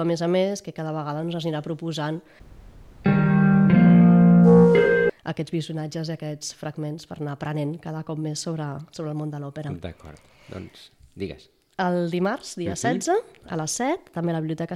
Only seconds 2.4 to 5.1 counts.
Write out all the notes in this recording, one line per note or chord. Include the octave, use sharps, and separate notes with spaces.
D#3 G3
F3 A#3
A#4
G#4 C5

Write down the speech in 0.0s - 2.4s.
a més a més, que cada vegada ens anirà proposant